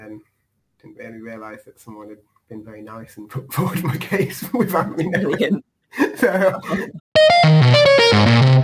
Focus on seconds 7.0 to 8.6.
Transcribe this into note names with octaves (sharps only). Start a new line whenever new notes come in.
D#5
F5
D#3
B2
D5
C#5
A#4
G#2
A#2
C3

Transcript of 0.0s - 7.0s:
then didn't really realise that someone had been very nice and put forward my case without me knowing. So